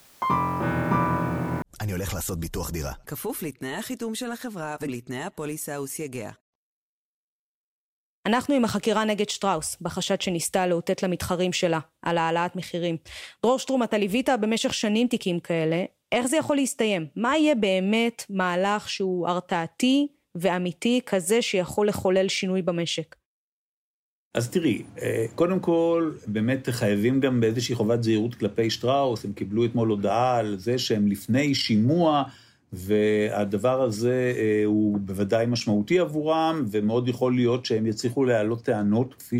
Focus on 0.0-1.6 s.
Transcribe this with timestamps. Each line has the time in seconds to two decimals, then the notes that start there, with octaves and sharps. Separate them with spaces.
0.22 C6
0.30 F1 B5 D6
0.60 E2 B2
0.91 F1 B5 D6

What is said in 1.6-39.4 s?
אני הולך לעשות ביטוח דירה. כפוף לתנאי החיתום של החברה ולתנאי הפוליסה וסייגיה. אנחנו עם החקירה נגד שטראוס, בחשד שניסתה לאותת למתחרים שלה על העלאת מחירים. דרור שטרום, אתה ליווית במשך שנים תיקים כאלה, איך זה יכול להסתיים? מה יהיה באמת מהלך שהוא הרתעתי ואמיתי כזה שיכול לחולל שינוי במשק? אז תראי, אה, קודם כל, באמת חייבים גם באיזושהי חובת זהירות כלפי שטראוס, הם קיבלו אתמול הודעה על זה שהם לפני שימוע, והדבר הזה אה, הוא בוודאי משמעותי עבורם, ומאוד יכול להיות שהם יצליחו להעלות טענות, כפי